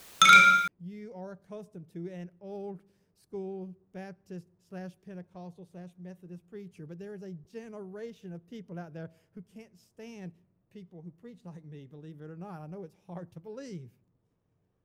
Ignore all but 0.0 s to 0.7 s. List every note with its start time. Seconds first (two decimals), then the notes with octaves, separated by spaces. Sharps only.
0.22 E6
0.25 C#7
0.29 F6
0.33 D7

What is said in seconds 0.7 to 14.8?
You are accustomed to an old school Baptist slash Pentecostal slash Methodist preacher, but there is a generation of people out there who can't stand people who preach like me, believe it or not. I know it's hard to believe.